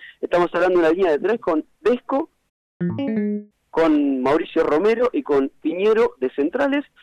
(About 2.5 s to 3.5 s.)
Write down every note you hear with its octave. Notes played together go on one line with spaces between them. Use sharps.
F3
A2
C#4
A3
G#3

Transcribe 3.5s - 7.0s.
con Mauricio Romero y con Piñero de centrales.